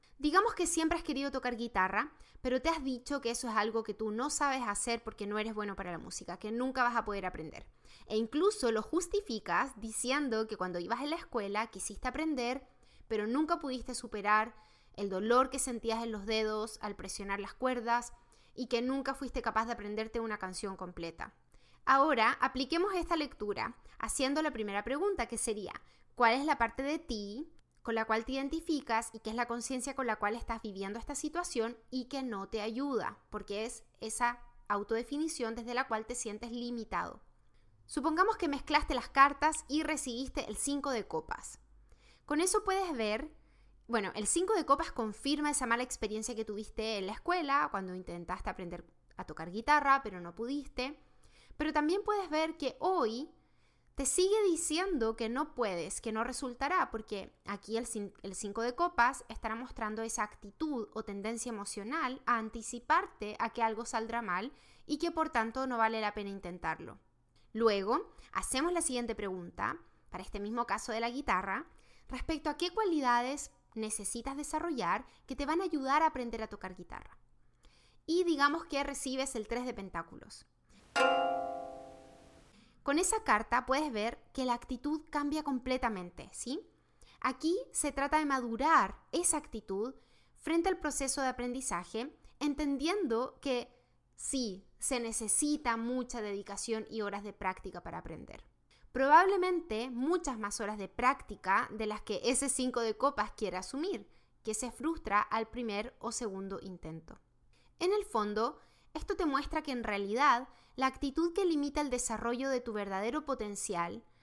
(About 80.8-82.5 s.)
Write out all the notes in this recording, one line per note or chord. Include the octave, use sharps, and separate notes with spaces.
C#3 E3 C4 F5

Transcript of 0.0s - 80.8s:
Digamos que siempre has querido tocar guitarra, pero te has dicho que eso es algo que tú no sabes hacer porque no eres bueno para la música, que nunca vas a poder aprender. E incluso lo justificas diciendo que cuando ibas en la escuela quisiste aprender, pero nunca pudiste superar el dolor que sentías en los dedos al presionar las cuerdas y que nunca fuiste capaz de aprenderte una canción completa. Ahora apliquemos esta lectura haciendo la primera pregunta que sería, ¿cuál es la parte de ti con la cual te identificas y qué es la conciencia con la cual estás viviendo esta situación y que no te ayuda? Porque es esa autodefinición desde la cual te sientes limitado. Supongamos que mezclaste las cartas y recibiste el 5 de copas. Con eso puedes ver bueno, el 5 de copas confirma esa mala experiencia que tuviste en la escuela cuando intentaste aprender a tocar guitarra, pero no pudiste. Pero también puedes ver que hoy te sigue diciendo que no puedes, que no resultará, porque aquí el 5 de copas estará mostrando esa actitud o tendencia emocional a anticiparte a que algo saldrá mal y que por tanto no vale la pena intentarlo. Luego, hacemos la siguiente pregunta, para este mismo caso de la guitarra, respecto a qué cualidades necesitas desarrollar que te van a ayudar a aprender a tocar guitarra. Y digamos que recibes el 3 de pentáculos.